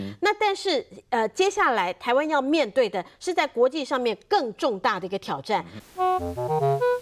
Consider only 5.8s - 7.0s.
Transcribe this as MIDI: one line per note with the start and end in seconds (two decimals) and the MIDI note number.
5.98 6.16 66
6.19 6.31 41
6.36 6.45 47
6.48 6.56 51
6.60 6.74 49
6.81 6.95 71